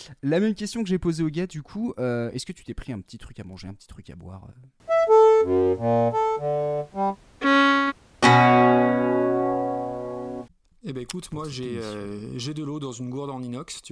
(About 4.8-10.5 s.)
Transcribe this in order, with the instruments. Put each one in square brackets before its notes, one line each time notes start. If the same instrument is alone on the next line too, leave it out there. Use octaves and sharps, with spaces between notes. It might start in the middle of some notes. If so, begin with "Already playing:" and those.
[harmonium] E5
A4
F#2
A#2
A4
D3
G3
[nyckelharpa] C#4
[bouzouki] B2 C#4 F#4